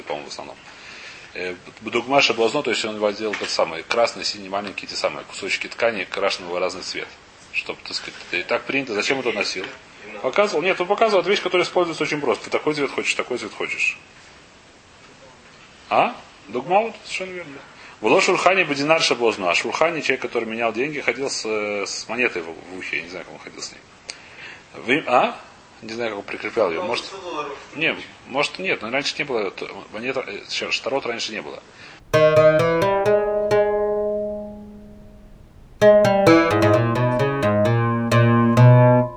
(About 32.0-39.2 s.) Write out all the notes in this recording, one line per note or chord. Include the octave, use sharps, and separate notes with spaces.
D#3
D#3
E3
G3
G#3
G#3
G#3
G3
E3
G#2
G#2
A#2
B2
C#3
G#2
A#2
A#2
B2